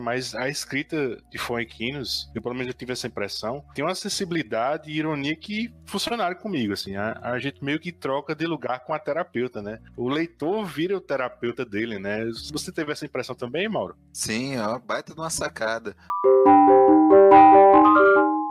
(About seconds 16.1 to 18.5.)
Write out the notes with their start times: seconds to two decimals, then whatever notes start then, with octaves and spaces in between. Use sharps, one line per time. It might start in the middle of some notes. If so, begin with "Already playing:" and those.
Already playing: B5 D6
16.24 G4 C5
16.45 D4 G5 B5
16.67 G4 C5
16.88 D#4
17.11 G4 D5
17.31 D#4 G5 B5
17.52 G4 D5
17.73 D#4 G#5 C6
17.85 C6 D#6
17.95 G4 D5 D6 F6
18.05 D6 F6
18.16 D#4 G#5 C6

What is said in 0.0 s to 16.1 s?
Mas a escrita de Foequinos, eu pelo menos eu tive essa impressão, tem uma sensibilidade e ironia que funcionaram comigo, assim, a, a, gente meio que troca de lugar com a terapeuta, né? O leitor vira o terapeuta dele, né? Você teve essa impressão também, Mauro? Sim, ó, baita de uma sacada.